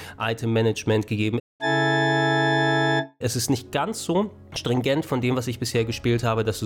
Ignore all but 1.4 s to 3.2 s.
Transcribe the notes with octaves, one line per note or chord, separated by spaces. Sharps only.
C#3 E4 A4 G#5 A6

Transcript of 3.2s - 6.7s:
Es ist nicht ganz so stringent von dem, was ich bisher gespielt habe, dass du